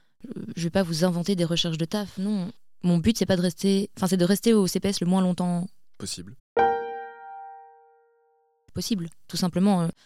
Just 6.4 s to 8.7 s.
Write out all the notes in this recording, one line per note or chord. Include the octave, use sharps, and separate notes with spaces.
A#4 G5